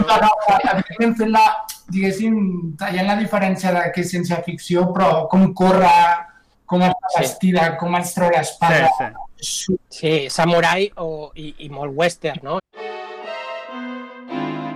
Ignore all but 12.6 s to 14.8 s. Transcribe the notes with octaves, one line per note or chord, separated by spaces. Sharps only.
G#3 F#4 A4 D#5
C5 D#5 E5 A#5
B3 C5
D#3 G#3 C4 D4 E4 F4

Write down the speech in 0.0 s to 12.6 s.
O... Clar, Evidentment fent la, diguéssim, tallant la diferència de que és ciència-ficció, però com corre, com està Sí. vestida, com es treu l'espada. Sí, Sí, samurai o, i, i molt western, no?